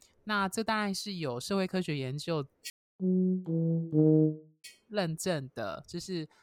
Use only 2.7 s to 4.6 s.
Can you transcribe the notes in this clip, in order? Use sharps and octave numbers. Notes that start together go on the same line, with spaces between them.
F#3
E3
D#3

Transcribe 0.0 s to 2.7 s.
那这当然是有社会科学研究